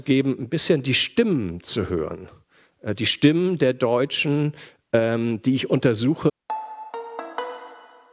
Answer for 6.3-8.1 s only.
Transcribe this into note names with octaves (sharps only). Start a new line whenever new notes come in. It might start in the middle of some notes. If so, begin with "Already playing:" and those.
A5
A#4
E4
B4